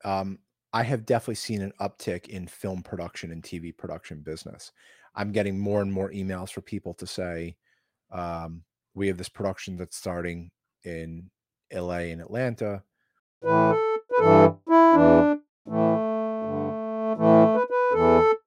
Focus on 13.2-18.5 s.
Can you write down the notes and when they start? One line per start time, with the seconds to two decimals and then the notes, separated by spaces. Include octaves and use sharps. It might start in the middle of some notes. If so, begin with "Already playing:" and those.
13.44 A2 E3 B4
13.69 A4
14.12 B4
14.19 G2 E3 A4
14.69 E4
14.93 E2 E3 D4
15.68 A2 E3 A3
16.42 G2 D3
17.17 A2 E3 A3
17.55 B4
17.70 B4
17.92 E2 E3 A4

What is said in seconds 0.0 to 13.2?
Um, I have definitely seen an uptick in film production and TV production business. I'm getting more and more emails for people to say, um, we have this production that's starting in LA and Atlanta.